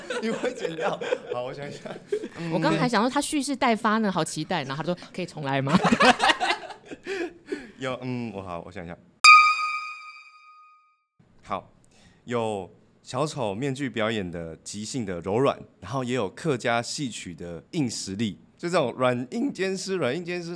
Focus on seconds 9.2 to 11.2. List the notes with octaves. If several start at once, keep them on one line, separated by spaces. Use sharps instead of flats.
D#6 D7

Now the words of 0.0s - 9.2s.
你会剪掉？好，我想一下。嗯、我刚才想说他蓄势待发呢，好期待。然后他说：“可以重来吗？”有，嗯，我好，我想一下。